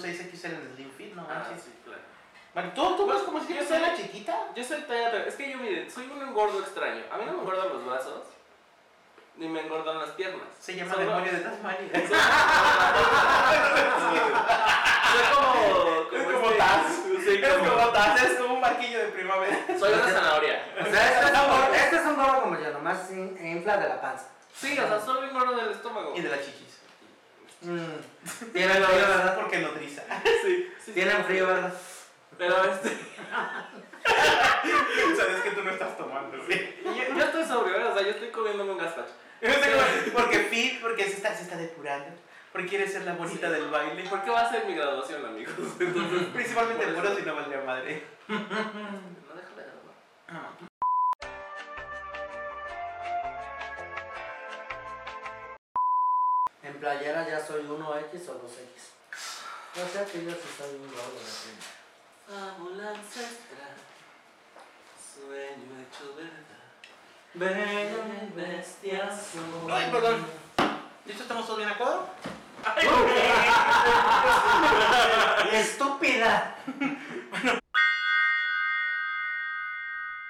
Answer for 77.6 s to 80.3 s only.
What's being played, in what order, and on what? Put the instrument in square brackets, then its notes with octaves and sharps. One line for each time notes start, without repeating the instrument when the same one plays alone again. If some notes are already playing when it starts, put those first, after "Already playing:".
[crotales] D#6 F#6 G6 A#6 C7